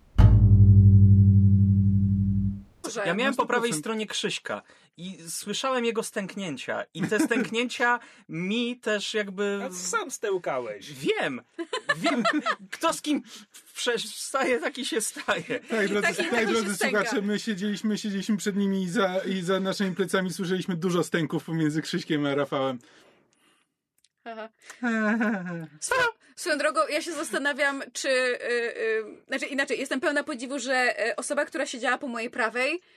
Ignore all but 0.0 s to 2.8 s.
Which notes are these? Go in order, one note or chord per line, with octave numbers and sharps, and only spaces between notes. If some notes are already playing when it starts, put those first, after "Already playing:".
A1 G2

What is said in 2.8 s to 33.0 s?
Może. Ja miałem po prawej 100%. stronie Krzyśka i słyszałem jego stęknięcia. I te stęknięcia mi też jakby. A sam stełkałeś. Wiem! Wiem! Kto z kim przestaje, taki się staje. Tak, drodzy, tak- drodzy słuchacze, my siedzieliśmy, siedzieliśmy przed nimi i za, i za naszymi plecami słyszeliśmy dużo stęków pomiędzy Krzyśkiem a Rafałem. Swoją, swoją drogą, ja się zastanawiam, czy. Yy, yy, znaczy inaczej, jestem pełna podziwu, że yy, osoba, która siedziała po mojej prawej,